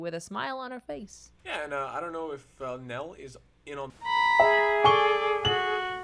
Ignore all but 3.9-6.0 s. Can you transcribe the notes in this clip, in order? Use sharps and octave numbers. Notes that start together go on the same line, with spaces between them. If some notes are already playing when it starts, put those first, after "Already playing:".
A#5 B5
G#4 E5
A4 D5 G#5 C#6 G7
F#4 F#7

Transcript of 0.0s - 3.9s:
with a smile on her face. Yeah and uh, i don't know if uh, nell is in on